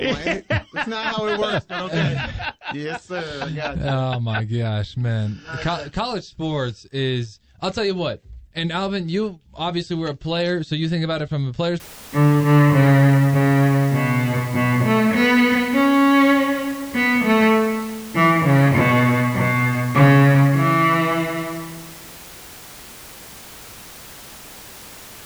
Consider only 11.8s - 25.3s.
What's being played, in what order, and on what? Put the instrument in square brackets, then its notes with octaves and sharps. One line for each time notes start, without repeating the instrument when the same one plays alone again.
[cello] D3
D3
C#3
C#3
B2
B2
A3
B3
C#4
B3
A3
E3
C#3
B2
B2
C#3
E3